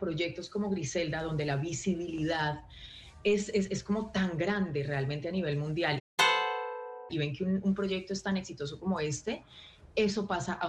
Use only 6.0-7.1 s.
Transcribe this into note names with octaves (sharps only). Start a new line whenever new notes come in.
B3 A4 C5 F#5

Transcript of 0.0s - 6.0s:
proyectos como Griselda, donde la visibilidad es, es, es, como tan grande realmente a nivel mundial